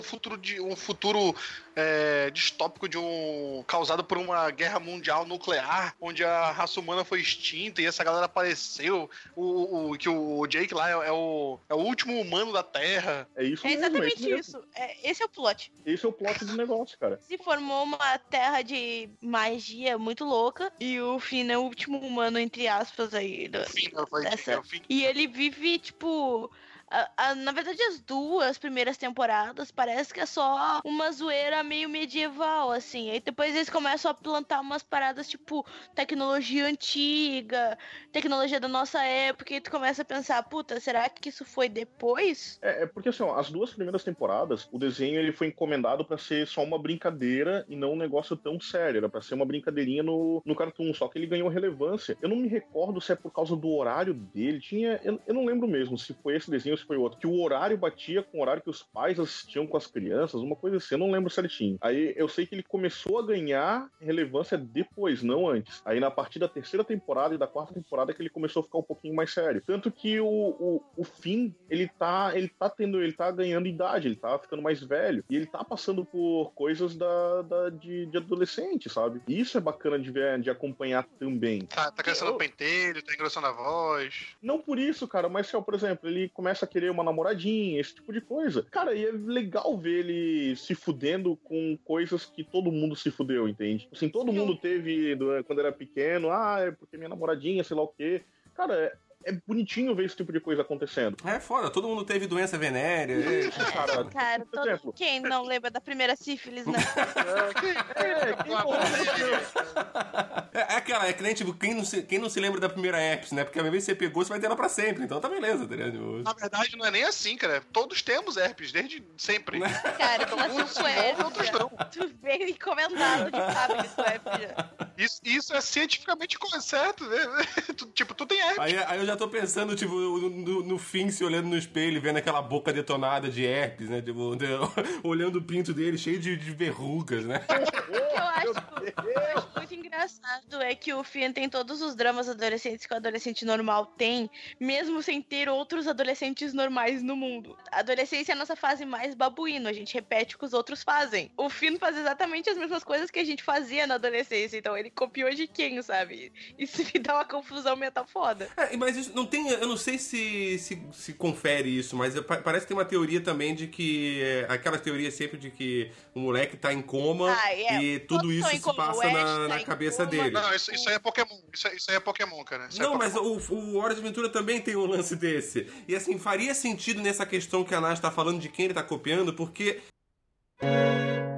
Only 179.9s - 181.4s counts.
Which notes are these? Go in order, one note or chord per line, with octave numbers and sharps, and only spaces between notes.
C#3 A#3 B4 C#5